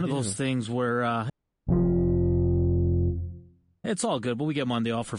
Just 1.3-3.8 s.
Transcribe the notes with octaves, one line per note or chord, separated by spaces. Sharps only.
F1 F2 F3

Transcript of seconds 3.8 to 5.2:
it's all good, but we get Monday off for